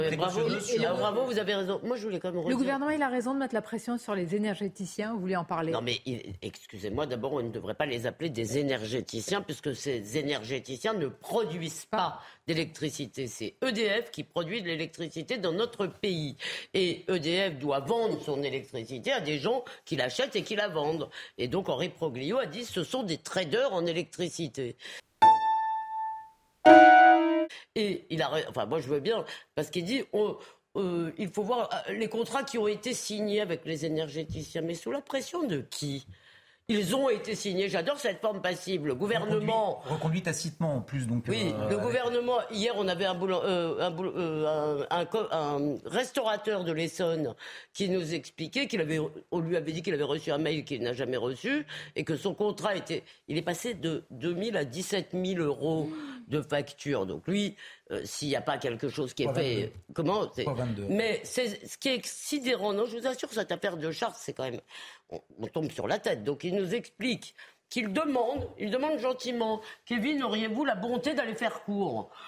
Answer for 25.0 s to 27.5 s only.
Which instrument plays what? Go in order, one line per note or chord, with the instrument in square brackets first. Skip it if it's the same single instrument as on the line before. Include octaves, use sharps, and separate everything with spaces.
[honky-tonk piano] A5
[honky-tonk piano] D#4 E4 [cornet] F#5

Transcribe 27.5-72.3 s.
Et il a, enfin moi je veux bien, parce qu'il dit euh, il faut voir euh, les contrats qui ont été signés avec les énergéticiens, mais sous la pression de qui? Ils ont été signés. J'adore cette forme passive. Le gouvernement. Reconduit, tacitement en plus. Donc, oui, euh, le gouvernement. Hier, on avait un, euh, euh, un, un, restaurateur de l'Essonne qui nous expliquait qu'il avait. On lui avait dit qu'il avait reçu un mail qu'il n'a jamais reçu et que son contrat était. Il est passé de 2 000 à 17 000 euros de facture. Donc lui, s'il n'y a pas quelque chose qui est fait. Comment Mais c'est ce qui est sidérant. Non, je vous assure, cette affaire de charte, c'est quand même on, tombe sur la tête. Donc il nous explique qu'il demande, il demande gentiment, Kevin, auriez-vous la bonté d'aller faire court